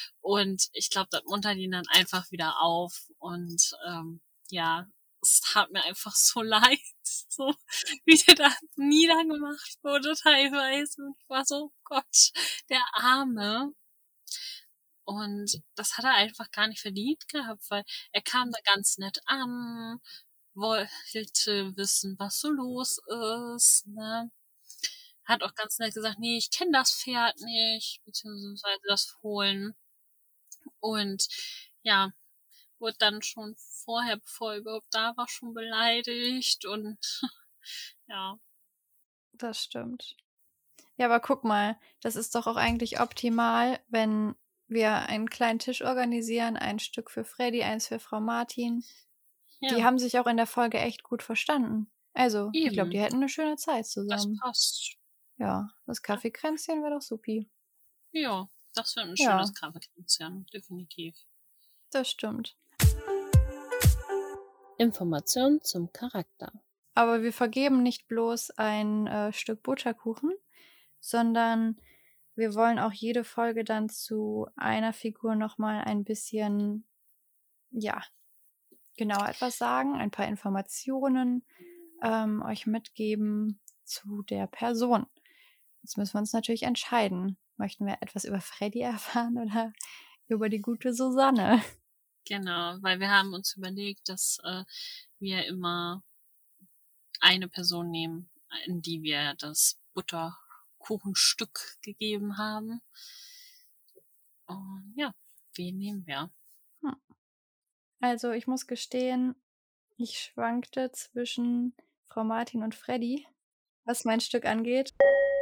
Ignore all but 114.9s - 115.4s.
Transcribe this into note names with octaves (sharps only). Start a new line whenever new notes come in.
C#5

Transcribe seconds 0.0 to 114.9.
Und ich glaube, das muntert ihn dann einfach wieder auf. Und ähm, ja, es tat mir einfach so leid, so wie der da niedergemacht wurde teilweise. Und ich war so, Gott, der Arme. Und das hat er einfach gar nicht verdient gehabt, weil er kam da ganz nett an, wollte wissen, was so los ist, ne? Hat auch ganz nett gesagt, nee, ich kenne das Pferd nicht, beziehungsweise das Fohlen. Und ja, wurde dann schon vorher, bevor er überhaupt da war, schon beleidigt und ja. Das stimmt. Ja, aber guck mal, das ist doch auch eigentlich optimal, wenn wir einen kleinen Tisch organisieren, ein Stück für Freddy, eins für Frau Martin. Ja, Die haben sich auch in der Folge echt gut verstanden. Also, ich glaube, Eben. die hätten eine schöne Zeit das zusammen. passt. Ja, das Kaffeekränzchen wäre doch supi. Ja, das wird ein Ja. schönes Kaffeekränzchen, definitiv. Das stimmt. Informationen zum Charakter. Aber wir vergeben nicht bloß ein äh, Stück Butterkuchen, sondern wir wollen auch jede Folge dann zu einer Figur nochmal ein bisschen, ja, genauer etwas sagen, ein paar Informationen ähm, euch mitgeben zu der Person. Jetzt müssen wir uns natürlich entscheiden. Möchten wir etwas über Freddy erfahren oder über die gute Susanne? Genau, weil wir haben uns überlegt, dass äh, wir immer eine Person nehmen, in die wir das Butterkuchenstück gegeben haben. Und ja, wen nehmen wir? Also ich muss gestehen, ich schwankte zwischen Frau Martin und Freddy, was mein Stück angeht.